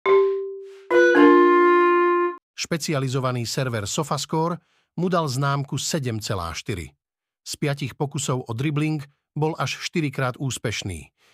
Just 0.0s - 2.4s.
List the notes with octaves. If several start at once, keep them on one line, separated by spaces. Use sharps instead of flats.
G4
F4 B4
D4 F4 A#4